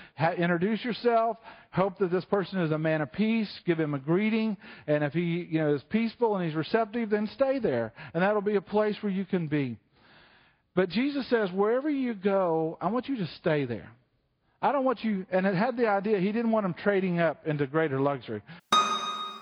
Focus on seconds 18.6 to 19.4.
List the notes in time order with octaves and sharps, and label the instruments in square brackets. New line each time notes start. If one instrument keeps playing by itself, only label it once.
[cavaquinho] D#6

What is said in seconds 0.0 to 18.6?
Ha- introduce yourself. Hope that this person is a man of peace. Give him a greeting. And if he, you know, is peaceful and he's receptive, then stay there. And that'll be a place where you can be. But Jesus says, wherever you go, I want you to stay there. I don't want you, and it had the idea, he didn't want them trading up into greater luxury.